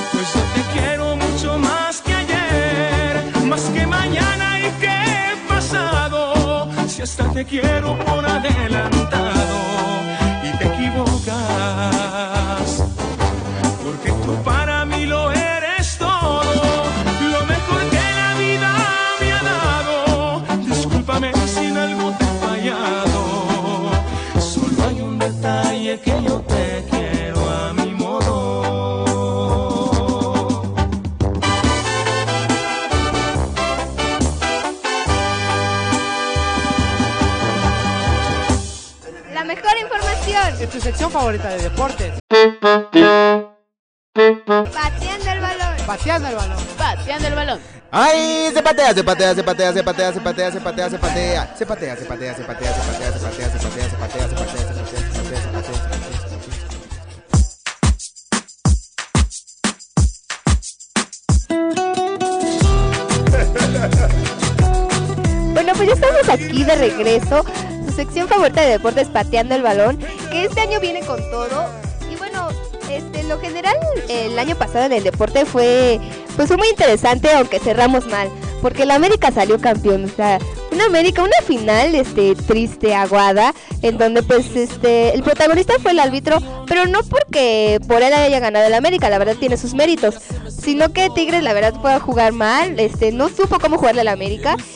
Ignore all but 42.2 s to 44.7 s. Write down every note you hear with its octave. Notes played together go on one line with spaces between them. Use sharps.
A3
G#3
E3 G#3
A3
G#3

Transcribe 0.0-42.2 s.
Si hasta te quiero por adelantado y te equivocas, favorita de deportes.